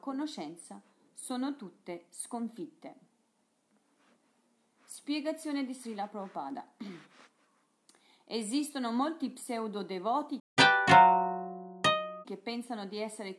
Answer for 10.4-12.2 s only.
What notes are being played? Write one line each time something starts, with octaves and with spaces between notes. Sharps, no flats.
G4 B4 D5 G5 A5
F#3 F4 F#4
D#5